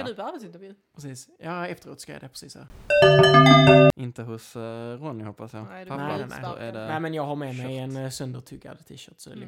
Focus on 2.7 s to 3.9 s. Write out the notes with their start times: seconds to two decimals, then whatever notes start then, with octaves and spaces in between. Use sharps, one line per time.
2.90 D5
3.02 D3 E5
3.19 D3 E5
3.34 C4
3.46 C4 G5
3.67 D3 D5